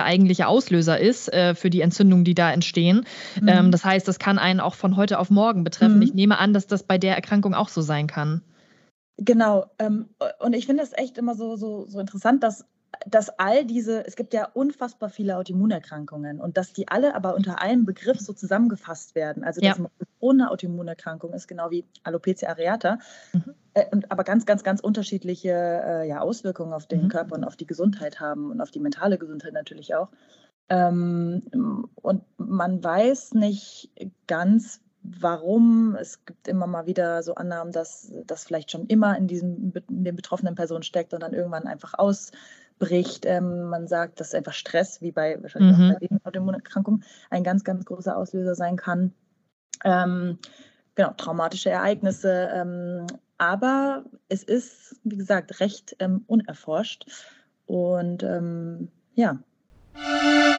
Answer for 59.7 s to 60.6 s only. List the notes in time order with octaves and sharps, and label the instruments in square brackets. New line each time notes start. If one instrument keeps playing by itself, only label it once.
[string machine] D4 F5 F#5 E6 F#6 A6